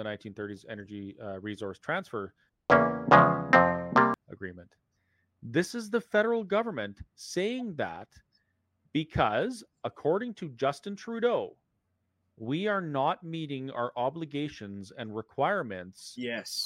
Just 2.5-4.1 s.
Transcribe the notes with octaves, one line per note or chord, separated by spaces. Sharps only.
E2 C#3 E3 A#3 C#4
E2 C#3 F3 G#3
F2 C3 F3 C4
C3 G3 A#3